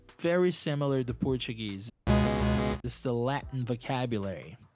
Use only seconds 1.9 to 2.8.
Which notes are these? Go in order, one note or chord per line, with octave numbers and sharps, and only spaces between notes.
C#2 B2 G#3